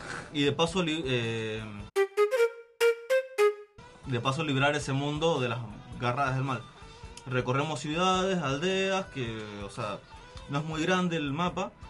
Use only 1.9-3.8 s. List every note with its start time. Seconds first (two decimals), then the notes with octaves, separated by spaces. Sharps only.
1.96 G4
2.17 G#4
2.32 C5
2.38 A#4
2.81 A#4
3.10 C5
3.38 G#4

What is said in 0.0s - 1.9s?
y de paso, eh,